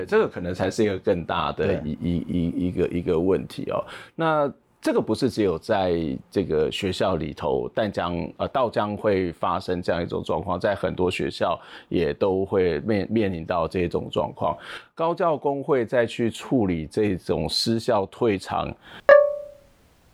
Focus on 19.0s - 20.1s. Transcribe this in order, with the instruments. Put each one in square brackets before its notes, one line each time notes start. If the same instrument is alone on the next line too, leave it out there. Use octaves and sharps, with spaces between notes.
[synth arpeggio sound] C#5 D5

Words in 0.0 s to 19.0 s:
对，这个可能才是一个更大的一一一一个一个问题哦。那这个不是只有在这个学校里头，但将呃道将会发生这样一种状况，在很多学校也都会面面临到这种状况。高教工会再去处理这种失校退场，